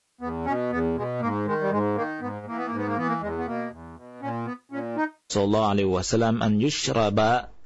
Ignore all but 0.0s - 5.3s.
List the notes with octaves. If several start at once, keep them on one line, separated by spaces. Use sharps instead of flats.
E2 B3
B2 C#4
E2 B3
B2 G#3
G#2 A#3
D#3 G#3
G3
G#2 G#3
D#3 A#3
G#2 B3
E3 A#3
B3
G#2 A#3
B3
A#3
E3 B3
A#3
E2 G#3
B3
B2 A#3
E2
B2
A#2 C#4
B3
A#2 C#4
D#4